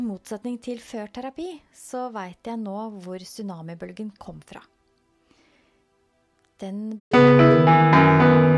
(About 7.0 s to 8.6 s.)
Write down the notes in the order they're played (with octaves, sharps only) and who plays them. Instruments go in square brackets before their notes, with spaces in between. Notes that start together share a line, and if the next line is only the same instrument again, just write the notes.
[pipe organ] C#3 [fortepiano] B3
[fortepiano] E4
[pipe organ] D#3
[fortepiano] E3
F#2
B3